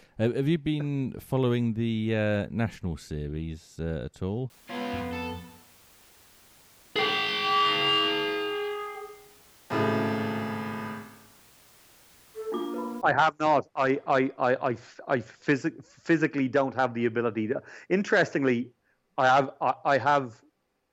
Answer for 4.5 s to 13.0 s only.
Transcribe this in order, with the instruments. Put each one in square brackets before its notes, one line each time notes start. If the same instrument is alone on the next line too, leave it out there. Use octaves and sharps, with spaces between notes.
[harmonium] B3 [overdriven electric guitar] C#4 F4
[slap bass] F2
[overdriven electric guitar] A4
G#4 G5
[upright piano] G#1 A2 C#3
[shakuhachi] A4
[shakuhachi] A#3 [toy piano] D4 F4 D6
[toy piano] B4 B5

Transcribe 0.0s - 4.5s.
Uh, have you been following the uh, national series uh, at all?